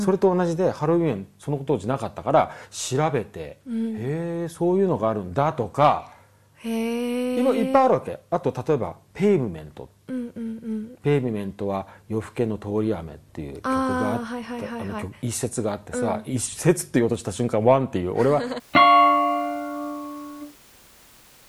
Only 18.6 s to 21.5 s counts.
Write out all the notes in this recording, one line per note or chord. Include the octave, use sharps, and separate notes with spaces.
D4 F5 C#6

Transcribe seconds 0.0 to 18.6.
それと同じでハロウィーンその当時なかったから調べて、うん。へえそういうのがあるんだとかへえ今いっぱいあるわけ。あと例えば「ペイブメント」うんうんうん。ペイブメントは夜更けの通り雨っていう曲があってあ一節があってさ、一節って言おうとした瞬間ワンっていう俺は